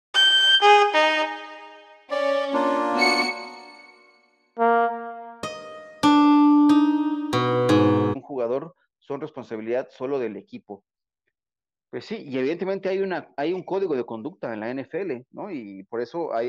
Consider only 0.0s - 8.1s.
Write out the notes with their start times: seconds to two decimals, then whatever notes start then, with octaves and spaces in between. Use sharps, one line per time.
0.15 G6
0.62 G#4
0.94 D#4
2.11 C#4 D5
2.54 A#3 D4 F4
2.96 B3 F#4 C#7
4.59 A#3
5.43 D#5
6.03 D4
6.69 D#4
7.33 B2
7.69 G#2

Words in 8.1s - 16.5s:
un jugador son responsabilidad solo del equipo. Pues sí, y evidentemente hay, una, hay un código de conducta en la NFL, ¿no? Y por eso hay